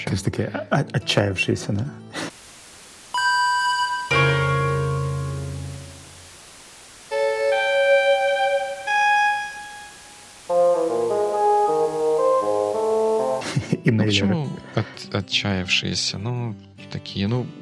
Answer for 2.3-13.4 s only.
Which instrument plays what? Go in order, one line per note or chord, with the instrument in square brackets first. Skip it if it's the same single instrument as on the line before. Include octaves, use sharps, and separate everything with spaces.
[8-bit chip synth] B5 G6
[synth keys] C2 F2 C#3 [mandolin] A#4 C5 C#5
[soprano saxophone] A4 [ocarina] C#5
[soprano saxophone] G5
G#5
[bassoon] F3
E3
A#2
G#3
G#4
D#3
D#3
C5
G#2
A3
C3